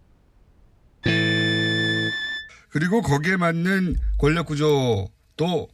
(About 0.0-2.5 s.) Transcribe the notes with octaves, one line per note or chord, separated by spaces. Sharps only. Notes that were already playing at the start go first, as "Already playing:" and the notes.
A2 E3 A6